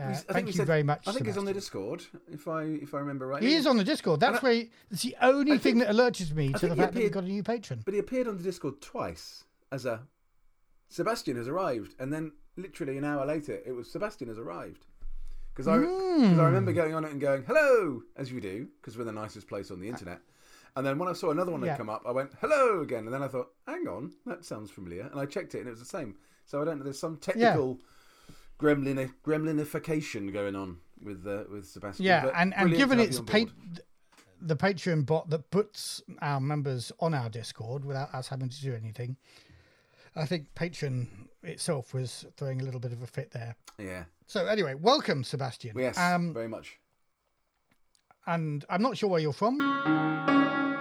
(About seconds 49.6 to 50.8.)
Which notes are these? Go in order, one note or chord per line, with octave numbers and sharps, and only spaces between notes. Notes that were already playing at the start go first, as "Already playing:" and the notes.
Already playing: C#4
D#3
C#4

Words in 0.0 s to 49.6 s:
Uh, I think thank you said- very much, I think he's on the Discord, if I if I remember right. he is on the Discord. That's And where he, it's the only thing that alerted me to think the he fact that we appeared- got a new patron. But he appeared on the Discord twice as a Sebastian has arrived, and then literally an hour later, it was Sebastian has arrived. Because I, cause I remember going on it and going hello as you do, because we're the nicest place on the internet. And then when I saw another one Yeah. had come up, I went hello again, and then I thought, hang on, that sounds familiar, and I checked it, and it was the same. So I don't know. There's some technical gremlin gremlinification going on with uh, with Sebastian. Yeah, but and, and given it's pa- the Patreon bot that puts our members on our Discord without us having to do anything, I think Patreon itself was throwing a little bit of a fit there. yeah, So anyway, welcome, Sebastian. yes, Um, very much. And I'm not sure where you're from.